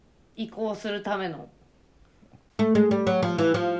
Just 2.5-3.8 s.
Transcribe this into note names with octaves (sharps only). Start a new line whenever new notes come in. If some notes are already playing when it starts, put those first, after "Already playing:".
A3
G#3
G3
F#3
F3
E3
F3